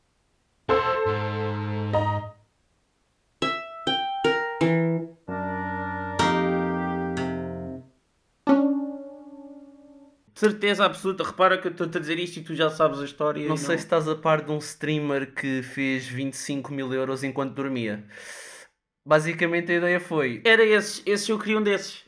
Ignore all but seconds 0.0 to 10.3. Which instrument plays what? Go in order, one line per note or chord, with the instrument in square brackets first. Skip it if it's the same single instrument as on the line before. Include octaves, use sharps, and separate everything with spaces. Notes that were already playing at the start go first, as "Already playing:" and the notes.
[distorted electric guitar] E4 F#4 [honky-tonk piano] A4 C5 E6
[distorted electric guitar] G#2
[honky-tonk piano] D#5 A#5
[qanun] E5
G5
A#4
E3
[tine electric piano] F#2 [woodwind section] D4 A#4 D5
[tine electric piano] F2 F5 [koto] A#3 D#4 A#4 [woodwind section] G4
[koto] C3
[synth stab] C#4 D4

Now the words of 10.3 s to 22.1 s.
Certeza absoluta. Repara que eu estou a dizer isto e tu já sabes a história. Não, não sei se estás a par de um streamer que fez 25 mil euros enquanto dormia. Basicamente a ideia foi. Era esses, esses eu queria um desses.